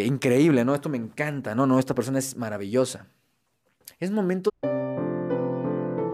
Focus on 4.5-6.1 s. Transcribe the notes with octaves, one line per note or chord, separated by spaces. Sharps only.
C3 D5
F3 A3 D4
C3 B4
F3 A3 D4
E3 A4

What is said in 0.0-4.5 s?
increíble, no, esto me encanta, no, no, esta persona es maravillosa. Es momento